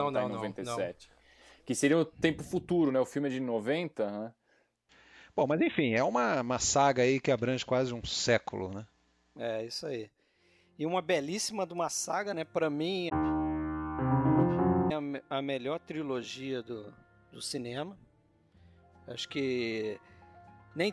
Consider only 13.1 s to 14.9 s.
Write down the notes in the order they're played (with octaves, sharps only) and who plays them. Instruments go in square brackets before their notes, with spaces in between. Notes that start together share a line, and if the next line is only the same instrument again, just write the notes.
[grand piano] D#2 D#3
C3
C#3
D#3
F2 F3
F#2 F#3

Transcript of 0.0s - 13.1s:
não, tá não, em não, 97. Que seria o tempo futuro, né? O filme é de 90, né? Bom, mas enfim, é uma, uma saga aí que abrange quase um século, né? É, isso aí. E uma belíssima de uma saga, né? Pra mim,